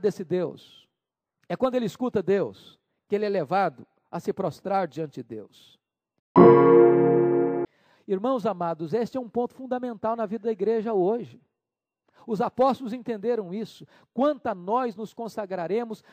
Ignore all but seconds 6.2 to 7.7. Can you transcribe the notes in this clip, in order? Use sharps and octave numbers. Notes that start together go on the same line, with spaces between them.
C#3 F3 A#3 B5 C#6